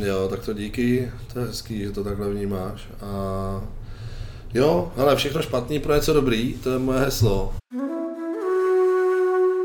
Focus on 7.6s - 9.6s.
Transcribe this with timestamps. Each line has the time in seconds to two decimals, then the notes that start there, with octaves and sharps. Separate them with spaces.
7.72 B3
7.79 C#4
7.88 E4
8.14 E4
8.34 A4
8.42 F#4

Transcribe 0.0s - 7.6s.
Jo, tak to díky, to je hezký, že to takhle vnímáš. A jo, ale všechno špatný pro něco dobrý, to je moje heslo.